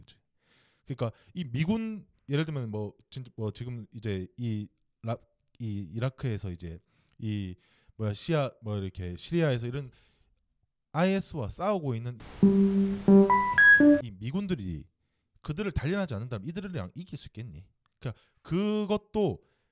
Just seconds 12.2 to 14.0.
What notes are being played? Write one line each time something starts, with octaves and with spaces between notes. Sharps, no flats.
G3
G3
B5
G#6
D4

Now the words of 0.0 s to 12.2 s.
거지. 그러니까 이 미군 예를 들면 뭐 진짜 뭐 지금 이제 이 라, 이 이라크에서 이제 이 뭐야 시아 뭐 이렇게 시리아에서 이런 IS와 싸우고 있는